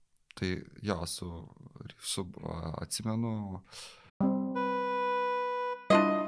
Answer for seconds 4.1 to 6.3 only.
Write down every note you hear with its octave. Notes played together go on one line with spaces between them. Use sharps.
G3 C4
B4
G3 D4 E4 F4 D#5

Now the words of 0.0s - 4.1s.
tai jo, su Ryfsu atsimenu. Uh,